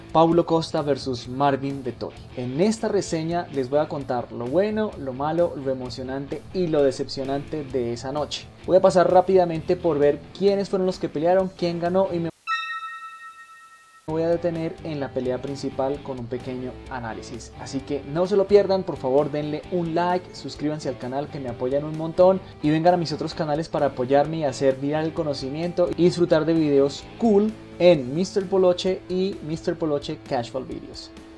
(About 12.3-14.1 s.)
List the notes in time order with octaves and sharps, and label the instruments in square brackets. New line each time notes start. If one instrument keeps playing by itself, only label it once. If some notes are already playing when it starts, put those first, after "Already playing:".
[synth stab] E6 A#6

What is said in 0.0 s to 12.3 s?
Paulo Costa versus Marvin Vettori. En esta reseña les voy a contar lo bueno, lo malo, lo emocionante y lo decepcionante de esa noche. Voy a pasar rápidamente por ver quiénes fueron los que pelearon, quién ganó y me